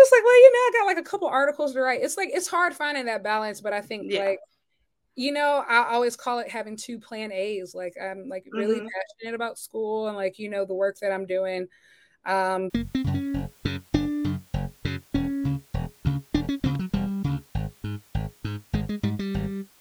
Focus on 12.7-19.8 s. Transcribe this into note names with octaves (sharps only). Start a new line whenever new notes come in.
F#1 A#3
C4
F#2 C#3
C#4
F#1
F#2 C#3
F#1 D4
F#2 C#3
F#1
F#2 C#3
E1 C#4
D2 C#3
E1
D2 C#3
E1 D4
C#4
D2 C#3 C4
F#3
E1 G3
D2 C#3
G#1
G#2
G#1
G#2
G#1 G#3
G#3
G#2 G3
G3
G#1